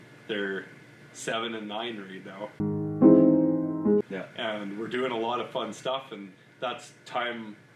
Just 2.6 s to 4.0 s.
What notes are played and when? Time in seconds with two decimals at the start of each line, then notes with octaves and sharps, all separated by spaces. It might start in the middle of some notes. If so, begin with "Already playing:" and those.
Already playing: G#2 D#3
3.01 E3 G#3 C4 D#4
3.85 G#3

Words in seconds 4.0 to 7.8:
Yeah. And we're doing a lot of fun stuff, and that's time